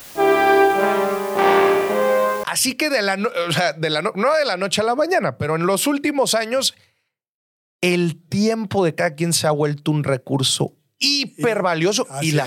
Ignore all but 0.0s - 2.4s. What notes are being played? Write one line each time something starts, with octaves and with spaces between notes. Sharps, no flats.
D2 E4 G4
G3 G#3
A#1 F2 G#2 G4
G#3 C5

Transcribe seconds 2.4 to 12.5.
Así que de la, no- o sea, de la no, de la noche a la mañana, pero en los últimos años, el tiempo de cada quien se ha vuelto un recurso hiper valioso Así y la